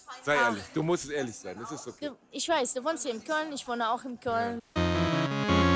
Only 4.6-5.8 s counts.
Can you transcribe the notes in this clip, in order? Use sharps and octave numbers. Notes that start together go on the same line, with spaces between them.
F2 D#4
E3
C#3
G#3
F2 C#4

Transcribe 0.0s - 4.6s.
Sei Ah. ehrlich. Du musst ehrlich sein. Das ist okay. Du, ich weiß, du wohnst hier in Köln, ich wohne auch in Köln.